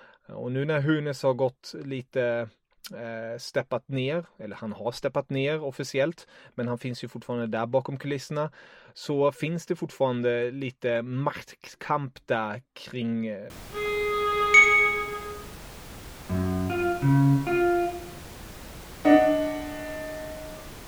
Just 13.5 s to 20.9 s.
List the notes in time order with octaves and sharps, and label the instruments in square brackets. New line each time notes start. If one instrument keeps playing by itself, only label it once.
[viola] G#4
[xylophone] C#7
[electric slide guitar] F#2
F4
C#3
F4
[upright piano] D4 D#5 F#5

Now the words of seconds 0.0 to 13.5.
Och nu när Hunes har gått lite eh, steppat ner, eller han har steppat ner officiellt, men han finns ju fortfarande där bakom kulisserna, så finns det fortfarande lite maktkamp där kring,